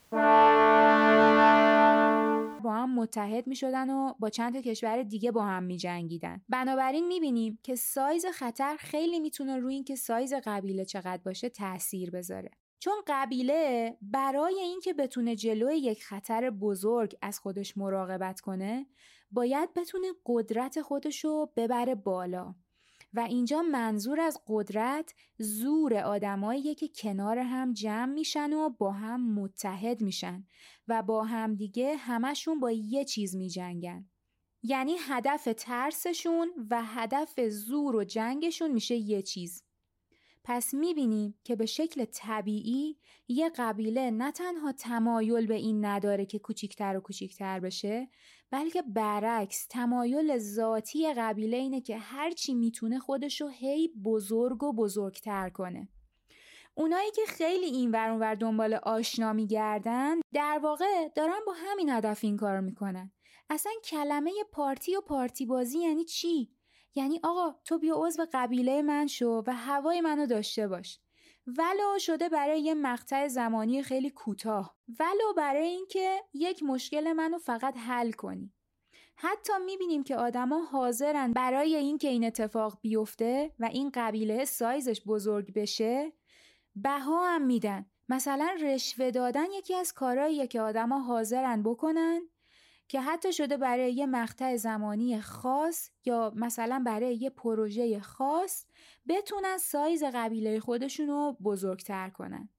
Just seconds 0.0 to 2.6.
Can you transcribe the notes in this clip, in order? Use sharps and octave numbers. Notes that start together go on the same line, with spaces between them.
A3 D4